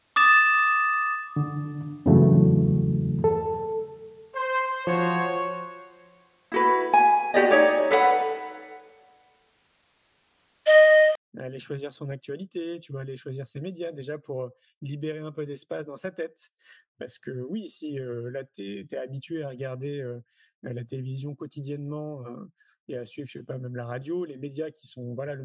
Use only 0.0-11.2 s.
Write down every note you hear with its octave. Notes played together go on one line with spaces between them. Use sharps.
D6 D#6 A6 E7
D3
E2 G2 C#3 E3 F#3 A3
A4
C5
F3 F#4 C5 C#5
E4 F#4 B4
G#5
F#4 G4 D5 D#5
D#4 C#5 D5
A4 B4 C#5 F#5
D#5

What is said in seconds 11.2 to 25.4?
aller choisir son actualité, tu vois, aller choisir ses médias, déjà pour libérer un peu d'espace dans sa tête. Parce que oui, si là, tu es, habitué à regarder la télévision quotidiennement, et à suivre, je sais pas, même la radio, les médias qui sont, voilà, le